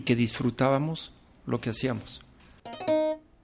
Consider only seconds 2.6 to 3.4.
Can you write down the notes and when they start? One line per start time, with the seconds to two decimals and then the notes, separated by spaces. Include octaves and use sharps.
2.65 A#3
2.73 D#5
2.80 F#4
2.88 D#4